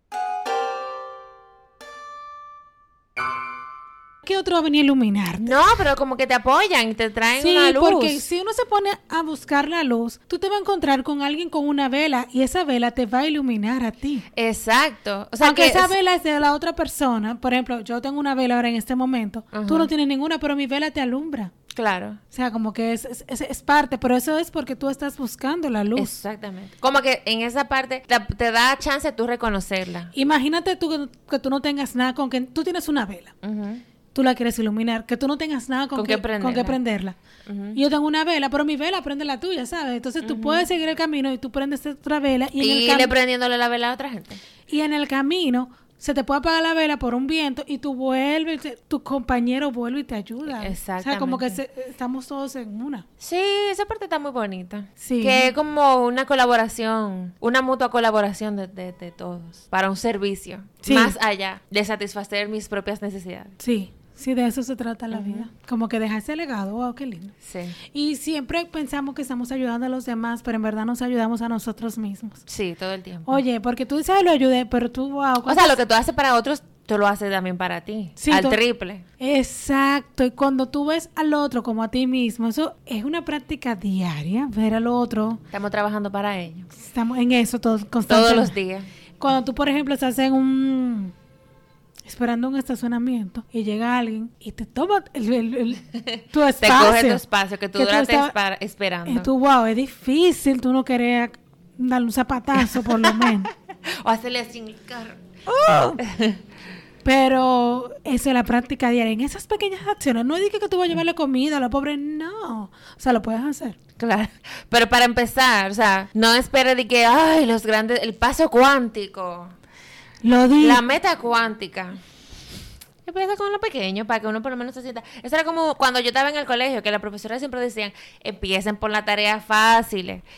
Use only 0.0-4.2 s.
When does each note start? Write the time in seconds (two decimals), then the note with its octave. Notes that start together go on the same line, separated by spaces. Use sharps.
0.12 G#4 F#5
0.46 G4 A#4 C5 D5
1.81 D5
3.17 C6 D6 E6 F#6 C#7 D7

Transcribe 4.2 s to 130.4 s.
que otro va a venir a iluminarte. No, pero como que te apoyan y te traen Sí, una luz. porque si uno se pone a buscar la luz, tú te vas a encontrar con alguien con una vela y esa vela te va a iluminar a ti. Exacto. O sea, Aunque que esa es- vela es de la otra persona, por ejemplo, yo tengo una vela ahora en este momento, tú no tienes ninguna, pero mi vela te alumbra. Claro. O sea, como que es, es, es- parte, pero eso es porque tú estás buscando la luz. Exactamente. Como que en esa parte te, te da chance tú reconocerla. Imagínate tú que, que tú no tengas nada con que tú tienes una vela, tú la quieres iluminar, que tú no tengas nada con, Con que, qué con que prenderla. prenderla. Yo tengo una vela, pero mi vela prende la tuya, ¿sabes? Entonces tú puedes seguir el camino y tú prendes otra vela y, en Y, el le prendiéndole la vela a otra gente. y en el camino se te puede apagar la vela por un viento y tú vuelves, tu compañero vuelve y te ayuda. O sea, como que se- estamos todos en una. Sí, esa parte está muy bonita. Sí. Que es como una colaboración, una mutua colaboración de, de- de todos para un servicio. Sí. Más allá de satisfacer mis propias necesidades. Sí, sí, de eso se trata la vida. Como que dejar ese legado, wow, qué lindo. Sí. Y siempre pensamos que estamos ayudando a los demás, pero en verdad nos ayudamos a nosotros mismos. Sí, todo el tiempo. Oye, porque tú dices, "Ay, lo ayudé, pero tú, wow. o sea, lo que tú haces para otros, tú lo haces también para ti. Sí, al triple. Exacto, y cuando tú ves al otro como a ti mismo, eso es una práctica diaria, ver al otro. Estamos trabajando para ello. Estamos en eso todos Todos constantemente. los días. Cuando tú, por ejemplo, estás en un esperando un estacionamiento y llega alguien y te toma el, el- el- tu Te espacio. coge tu espacio que tú tú duraste esperando. Y tú, wow, es difícil, tú no querías darle un zapatazo por lo menos. o hacerle así en el carro. Pero eso es la práctica diaria. En esas pequeñas acciones, no es que tú vas a llevarle comida a la pobre, no. O sea, lo puedes hacer. Claro. Pero para empezar, o sea, no espere de que, ay, los grandes, el paso cuántico, Lo di. la meta cuántica. Empieza con lo pequeño para que uno por lo menos se sienta. Eso era como cuando yo estaba en el colegio, que las profesoras siempre decían, empiecen por la tarea fácil,